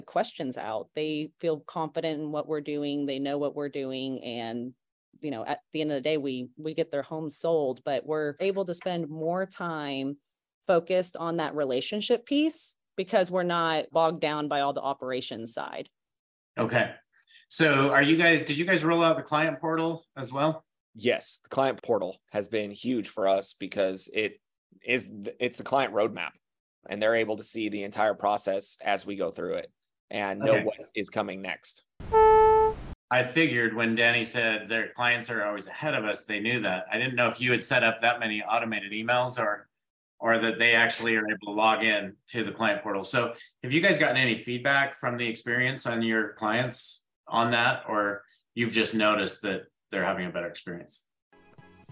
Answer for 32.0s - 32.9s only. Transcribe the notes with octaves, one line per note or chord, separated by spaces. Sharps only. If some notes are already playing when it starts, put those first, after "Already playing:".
A4